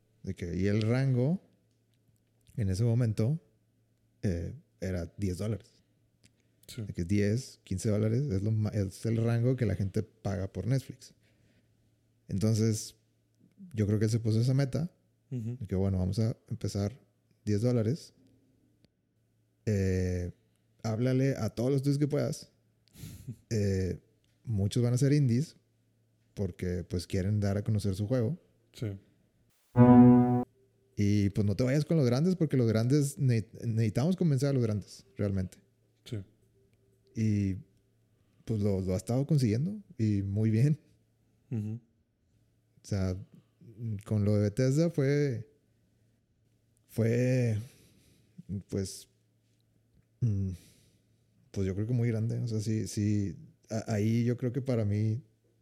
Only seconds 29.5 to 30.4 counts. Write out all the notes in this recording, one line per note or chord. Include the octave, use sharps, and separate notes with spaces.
B2 B3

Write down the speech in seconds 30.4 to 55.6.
Y pues no te vayas con los grandes porque los grandes ne- necesitamos convencer a los grandes realmente. Sí. Y pues lo, lo ha estado consiguiendo y muy bien. O sea, con lo de Bethesda fue. Fue. Pues. mm, Pues yo creo que muy grande. O sea, sí, sí. a- Ahí yo creo que para mí.